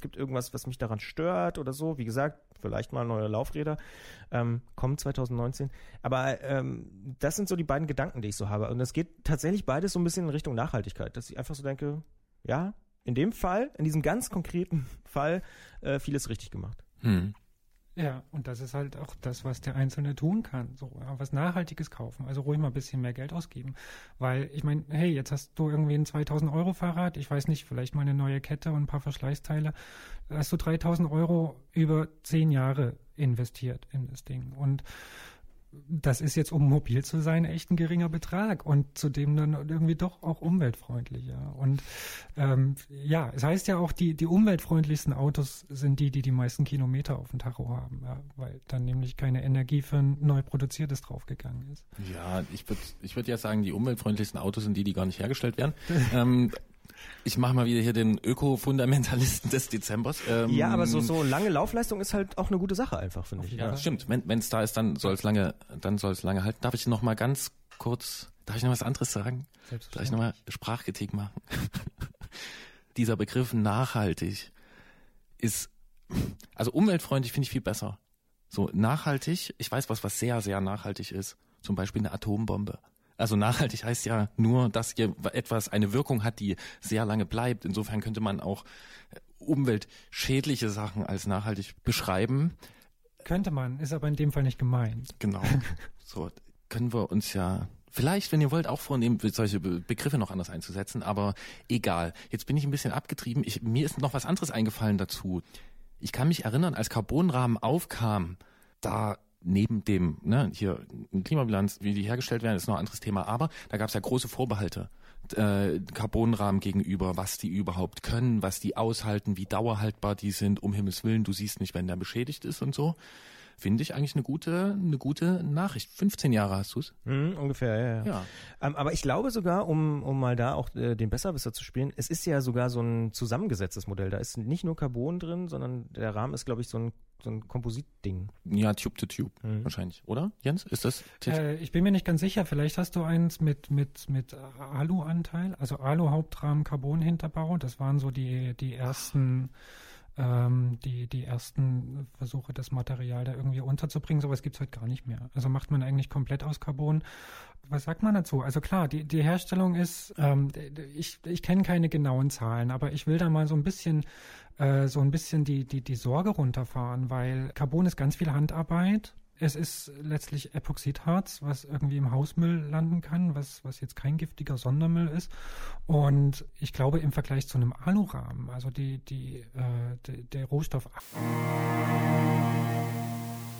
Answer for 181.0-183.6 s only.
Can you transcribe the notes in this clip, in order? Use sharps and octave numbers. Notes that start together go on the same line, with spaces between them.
A#2 D#3 A#3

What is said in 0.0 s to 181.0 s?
gibt irgendwas, was mich daran stört oder so. Wie gesagt, vielleicht mal neue Laufräder ähm, kommen 2019. Aber ähm, das sind so die beiden Gedanken, die ich so habe. Und es geht tatsächlich beides so ein bisschen in Richtung Nachhaltigkeit, dass ich einfach so denke, ja, in dem Fall, in diesem ganz konkreten Fall, äh, vieles richtig gemacht. Hm. Ja, und das ist halt auch das, was der Einzelne tun kann. So, was Nachhaltiges kaufen. Also ruhig mal ein bisschen mehr Geld ausgeben. Weil, ich meine, hey, jetzt hast du irgendwie ein 2000 Euro Fahrrad, ich weiß nicht, vielleicht mal eine neue Kette und ein paar Verschleißteile. Hast du 3000 Euro über zehn Jahre investiert in das Ding. Und das ist jetzt, um mobil zu sein, echt ein geringer Betrag und zudem dann irgendwie doch auch umweltfreundlicher. Und ähm, ja, es heißt ja auch, die, die umweltfreundlichsten Autos sind die, die die meisten Kilometer auf dem Tacho haben, ja, weil dann nämlich keine Energie für ein neu produziertes draufgegangen ist. Ja, ich würde ich würd ja sagen, die umweltfreundlichsten Autos sind die, die gar nicht hergestellt werden. ähm, ich mache mal wieder hier den Öko-Fundamentalisten des Dezembers. Ähm, ja, aber so, so lange Laufleistung ist halt auch eine gute Sache einfach, finde ich. Ja, ja. stimmt. Wenn es da ist, dann soll es lange, dann soll es lange halten. Darf ich noch mal ganz kurz, darf ich noch was anderes sagen? Darf ich noch mal Sprachkritik machen? Dieser Begriff nachhaltig ist, also umweltfreundlich finde ich viel besser. So nachhaltig, ich weiß was, was sehr, sehr nachhaltig ist. Zum Beispiel eine Atombombe. Also nachhaltig heißt ja nur, dass hier etwas eine Wirkung hat, die sehr lange bleibt. Insofern könnte man auch äh, umweltschädliche Sachen als nachhaltig beschreiben. Könnte man, ist aber in dem Fall nicht gemeint. Genau. So können wir uns ja vielleicht, wenn ihr wollt, auch vornehmen, solche Begriffe noch anders einzusetzen, aber egal. Jetzt bin ich ein bisschen abgetrieben. Ich, mir ist noch was anderes eingefallen dazu. Ich kann mich erinnern, als Carbonrahmen aufkam, da neben dem, ne, hier Klimabilanz, wie die hergestellt werden, ist noch ein anderes Thema, aber da gab es ja große Vorbehalte äh, Carbonrahmen gegenüber, was die überhaupt können, was die aushalten, wie dauerhaltbar die sind, um Himmels Willen, du siehst nicht, wenn der beschädigt ist und so finde ich eigentlich eine gute, eine gute Nachricht. 15 Jahre hast du's? Mhm, ungefähr, ja. ja. ja. Ähm, aber ich glaube sogar, um, um mal da auch äh, den Besserwisser zu spielen, es ist ja sogar so ein zusammengesetztes Modell. Da ist nicht nur Carbon drin, sondern der Rahmen ist, glaube ich, so ein so ein Kompositding. Ja, Tube to Tube mhm. wahrscheinlich, oder? Jens, ist das? Äh, ich bin mir nicht ganz sicher. Vielleicht hast du eins mit mit mit Alu-Anteil, also Alu-Hauptrahmen, Carbon-Hinterbau. Das waren so die die ersten. Ach ähm, die, die ersten Versuche, das Material da irgendwie unterzubringen. Sowas gibt's heute gar nicht mehr. Also macht man eigentlich komplett aus Carbon. Was sagt man dazu? Also klar, die, die Herstellung ist, ähm, ich, ich kenne keine genauen Zahlen, aber ich will da mal so ein bisschen äh, so ein bisschen die, die, die Sorge runterfahren, weil Carbon ist ganz viel Handarbeit es ist letztlich Epoxidharz, was irgendwie im Hausmüll landen kann, was, was jetzt kein giftiger Sondermüll ist. Und ich glaube im Vergleich zu einem Alurahmen, also die, die, äh, die, der Rohstoff